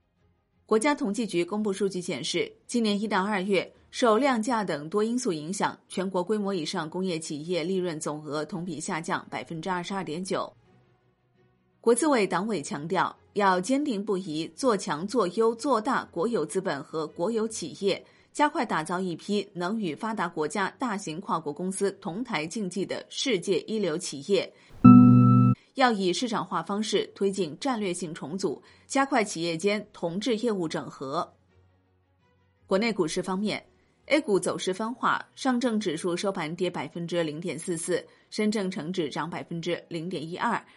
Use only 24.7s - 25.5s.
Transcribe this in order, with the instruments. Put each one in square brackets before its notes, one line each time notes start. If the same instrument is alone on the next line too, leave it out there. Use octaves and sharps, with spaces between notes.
[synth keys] B2 G3 B3 E6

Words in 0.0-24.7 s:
国家统计局公布数据显示，今年一到二月，受量价等多因素影响，全国规模以上工业企业利润总额同比下降百分之二十二点九。国资委党委强调，要坚定不移做强做优做大国有资本和国有企业，加快打造一批能与发达国家大型跨国公司同台竞技的世界一流企业。